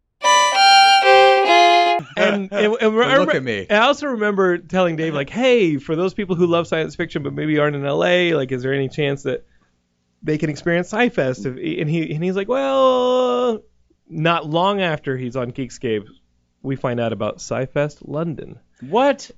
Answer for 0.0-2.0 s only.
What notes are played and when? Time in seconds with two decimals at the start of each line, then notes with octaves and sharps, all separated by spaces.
0.22 D5 B5
0.54 G5 F6
1.04 G4 C5
1.44 F4 G#4